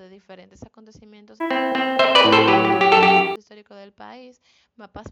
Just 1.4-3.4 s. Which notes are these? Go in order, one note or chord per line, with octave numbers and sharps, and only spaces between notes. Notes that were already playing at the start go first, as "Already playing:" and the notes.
Already playing: E4
C4
C4
C4 C5 E5
B4 D5
A2
A4 C5
F#3 G4 B4
G4
F#3
G4
F#2 A4
G4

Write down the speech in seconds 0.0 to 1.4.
de diferentes acontecimientos